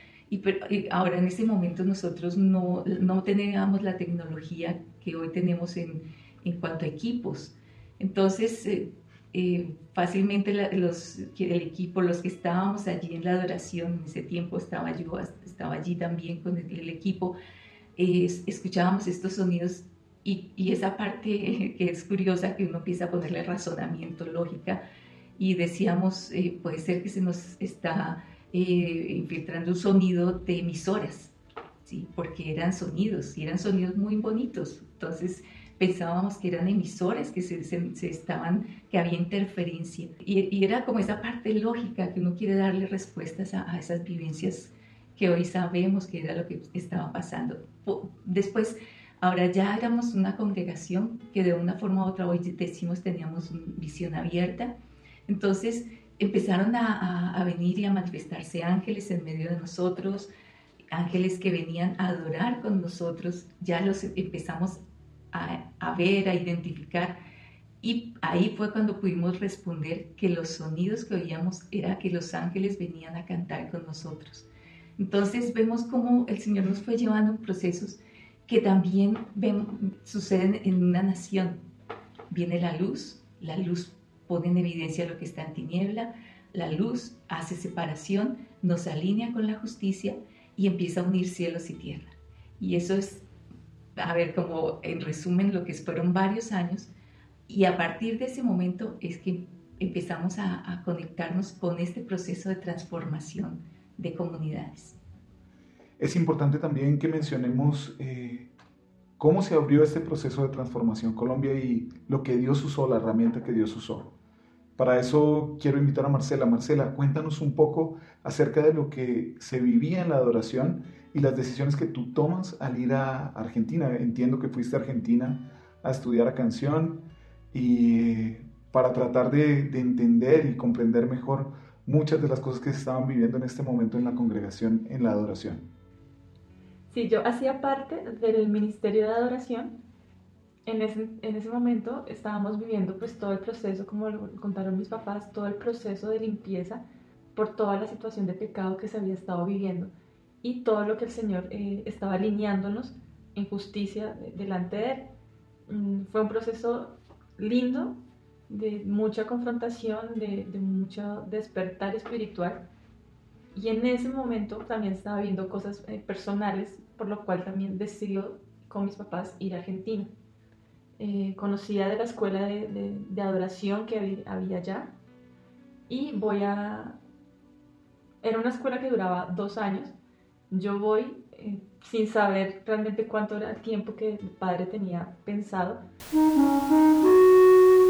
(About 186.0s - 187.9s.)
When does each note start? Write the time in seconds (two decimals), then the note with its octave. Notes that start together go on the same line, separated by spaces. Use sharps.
186.13 D#4
186.36 C#4
186.69 D#4
187.02 F#4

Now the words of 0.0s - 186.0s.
Y, ahora en ese momento nosotros no, no teníamos la tecnología que hoy tenemos en, en cuanto a equipos. Entonces, eh, eh, fácilmente los, el equipo, los que estábamos allí en la adoración, en ese tiempo estaba yo, estaba allí también con el, equipo, eh, escuchábamos estos sonidos y, y, esa parte que es curiosa, que uno empieza a ponerle razonamiento, lógica, y decíamos, eh, puede ser que se nos está infiltrando un sonido de emisoras, ¿sí? porque eran sonidos, y eran sonidos muy bonitos. Entonces, pensábamos que eran emisores, que se, estaban, que había interferencia. Y, era como esa parte lógica que uno quiere darle respuestas a, esas vivencias que hoy sabemos que era lo que estaba pasando. Después, ahora ya éramos una congregación que de una forma u otra hoy decimos teníamos visión abierta. Entonces empezaron a, a venir y a manifestarse ángeles en medio de nosotros, ángeles que venían a adorar con nosotros, ya los empezamos a, ver, a identificar. Y ahí fue cuando pudimos responder que los sonidos que oíamos era que los ángeles venían a cantar con nosotros. Entonces vemos cómo el Señor nos fue llevando en procesos que también ven, suceden en una nación. Viene la luz, la luz pone en evidencia lo que está en tiniebla, la luz hace separación, nos alinea con la justicia y empieza a unir cielos y tierra. Y eso es a ver, como en resumen, lo que fueron varios años. Y a partir de ese momento es que empezamos a, conectarnos con este proceso de transformación de comunidades. Es importante también que mencionemos eh, cómo se abrió este proceso de transformación Colombia y lo que Dios usó, la herramienta que Dios usó. Para eso quiero invitar a Marcela. Marcela, cuéntanos un poco acerca de lo que se vivía en la adoración y las decisiones que tú tomas al ir a Argentina. Entiendo que fuiste a Argentina a estudiar a canción y para tratar de, entender y comprender mejor muchas de las cosas que se estaban viviendo en este momento en la congregación, en la adoración. Sí, yo hacía parte del ministerio de adoración en ese, en ese momento estábamos viviendo pues todo el proceso, como lo contaron mis papás, todo el proceso de limpieza por toda la situación de pecado que se había estado viviendo y todo lo que el Señor eh, estaba alineándonos en justicia delante de Él. Mm, fue un proceso lindo, de mucha confrontación, de, de mucho despertar espiritual. Y en ese momento también estaba viendo cosas eh, personales, por lo cual también decidió con mis papás ir a Argentina. Eh, conocía de la escuela de, adoración que había, allá y voy a... Era una escuela que duraba dos años. Yo voy eh, sin saber realmente cuánto era el tiempo que el padre tenía pensado,